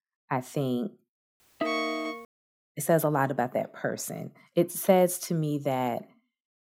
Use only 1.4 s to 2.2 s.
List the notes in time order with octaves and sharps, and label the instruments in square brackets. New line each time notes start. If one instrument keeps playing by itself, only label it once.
[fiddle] A#3 C#6 [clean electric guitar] D#4 E5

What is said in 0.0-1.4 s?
I think